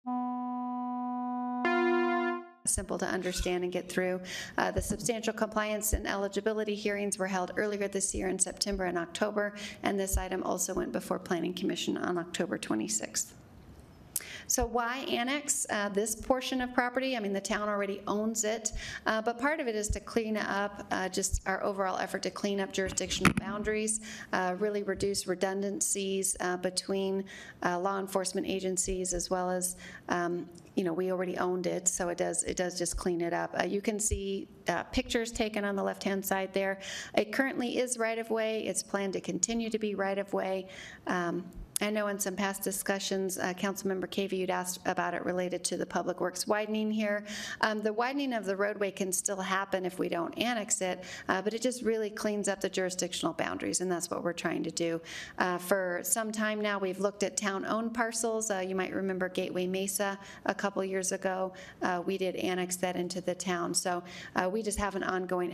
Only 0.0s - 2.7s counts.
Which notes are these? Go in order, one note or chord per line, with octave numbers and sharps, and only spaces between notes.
B3
F4